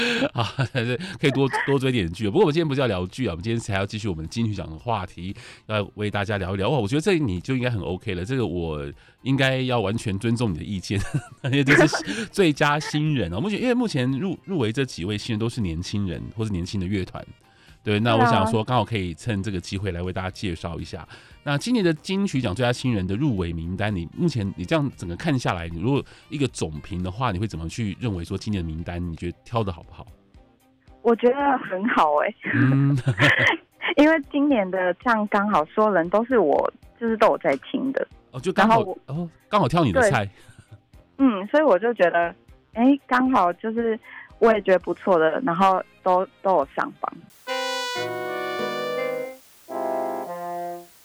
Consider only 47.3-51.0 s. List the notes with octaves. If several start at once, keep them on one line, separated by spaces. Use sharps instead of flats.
C4 B4
A#2 E3 D#4 F#4
D5
D#3 G#3 B3
C4
C3 G#3 E4 F4
F3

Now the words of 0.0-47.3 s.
啊， 还是可以多多追点剧。不过我们今天不是要聊剧啊，我们今天才要继续我们金曲奖的话题，要为大家聊一聊。哇，我觉得这你就应该很 OK 了，这个我 应该要完全尊重你的意见，因为这是最佳新人啊。目前因为目前入入围这几位新人都是年轻人或是年轻的乐团。对，那我想说，刚好可以趁这个机会来为大家介绍一下。那今年的金曲奖最佳新人的入围名单，你目前你这样整个看下来，你如果一个总评的话，你会怎么去认为说今年的名单，你觉得挑的好不好？我觉得很好哎、欸，嗯，因为今年的这样刚好所有人都是我就是都有在听的哦，就刚好哦，刚好挑你的菜，嗯，所以我就觉得哎，刚好就是我也觉得不错的，然后都都有上榜。